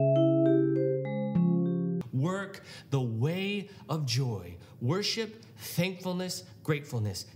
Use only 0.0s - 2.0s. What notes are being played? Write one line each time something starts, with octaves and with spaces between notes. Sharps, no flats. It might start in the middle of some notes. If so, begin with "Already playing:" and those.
Already playing: C#3 E5
E4
G4
C5
G#3
F3 C#4
G4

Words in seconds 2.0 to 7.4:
work, the way of joy, worship, thankfulness, gratefulness.